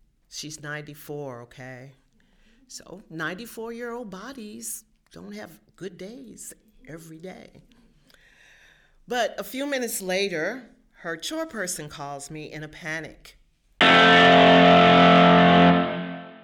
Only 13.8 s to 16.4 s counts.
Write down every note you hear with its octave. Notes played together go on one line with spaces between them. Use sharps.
F2 A3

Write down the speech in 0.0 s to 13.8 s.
She's 94, okay? So, 94 year old bodies don't have good days every day. But a few minutes later, her chore person calls me in a panic.